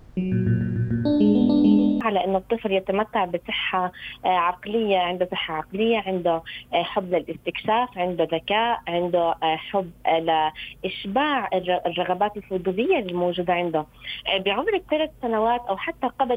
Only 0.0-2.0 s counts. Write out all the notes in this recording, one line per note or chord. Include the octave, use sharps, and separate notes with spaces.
F#3
A#2
A#2
A#2
A#2
A#2
D4
G#3
B3
D4
G#3
B3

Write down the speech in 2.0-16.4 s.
على إنه الطفل يتمتع بصحة آه، عقلية عنده صحة عقلية عنده آه، حب للاستكشاف عنده ذكاء عنده حب لإشباع الرغبات الفضوليه الموجودة عنده. بعمر الثلاث سنوات أو حتى قبل